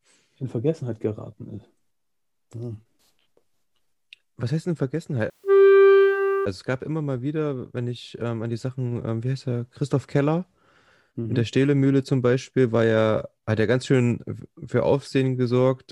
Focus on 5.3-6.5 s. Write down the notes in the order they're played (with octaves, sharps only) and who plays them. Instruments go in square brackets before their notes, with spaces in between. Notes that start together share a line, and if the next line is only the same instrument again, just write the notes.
[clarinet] G4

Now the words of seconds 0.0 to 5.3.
in Vergessenheit geraten ist. Ja. Was heißt denn Vergessenheit?